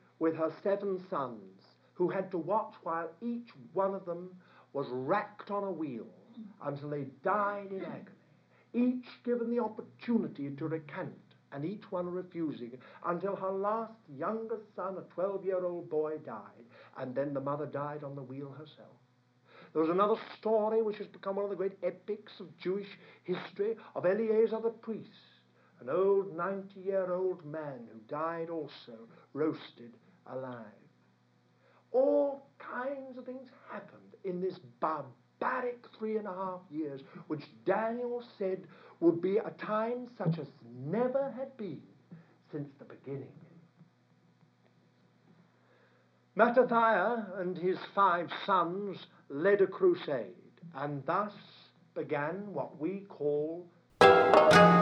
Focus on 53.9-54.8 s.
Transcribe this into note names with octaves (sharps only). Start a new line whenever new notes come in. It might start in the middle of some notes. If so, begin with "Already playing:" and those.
E4 G4 B4 E5 F5
D#3 D#4
F3 F#4 G#4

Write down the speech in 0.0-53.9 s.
with her seven sons who had to watch while each one of them was racked on a wheel until they died in agony, each given the opportunity to recant, and each one refusing, until her last youngest son, a 12 year old boy, died, and then the mother died on the wheel herself. There was another story which has become one of the great epics of Jewish history of Eleazar the priest, an old 90 year old man who died also, roasted alive all kinds of things happened in this barbaric three and a half years, which Daniel said would be a time such as never had been since the beginning. Mattathiah and his five sons led a crusade, and thus began what we call